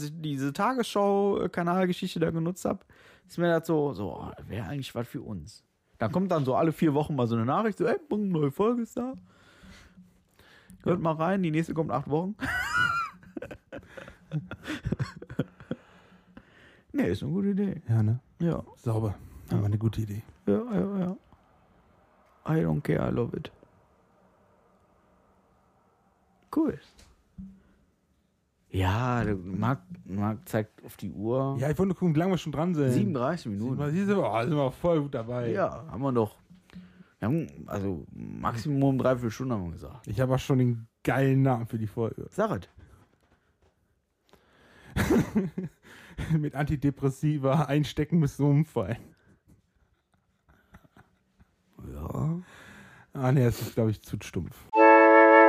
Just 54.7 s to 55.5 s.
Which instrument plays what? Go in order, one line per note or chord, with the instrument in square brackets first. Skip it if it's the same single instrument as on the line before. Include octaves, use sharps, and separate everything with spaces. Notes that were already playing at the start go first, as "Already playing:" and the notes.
[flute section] E4 A4 C#5 A5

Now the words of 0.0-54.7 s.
ich diese Tagesschau-Kanalgeschichte da genutzt habe, ist mir das so, so, oh, wäre eigentlich was für uns. Dann kommt dann so alle vier Wochen mal so eine Nachricht, so, ey, neue Folge ist da. Hört mal rein, die nächste kommt in acht Wochen. nee, ist eine gute Idee. Ja, ne? Ja, Sauber. Haben wir eine gute Idee. ja, ja, ja. I don't care, I love it. Cool. Ja, Marc, Marc zeigt auf die Uhr. Ja, ich wollte nur gucken, wie lange wir schon dran sind. 37 Minuten. Mal, siehst du, oh, sind wir voll gut dabei. Ja, haben wir doch. Wir haben, also Maximum dreiviertel Stunden haben wir gesagt. Ich habe auch schon den geilen Namen für die Folge. Sag es. Mit Antidepressiva einstecken müssen umfallen. Ja. Ah, ne, das ist, glaube ich, zu stumpf.